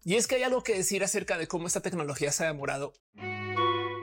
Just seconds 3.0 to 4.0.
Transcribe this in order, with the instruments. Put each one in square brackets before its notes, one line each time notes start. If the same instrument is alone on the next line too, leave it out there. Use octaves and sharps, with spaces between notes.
[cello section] G#2 F#4
[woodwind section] F4 B4 [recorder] C#6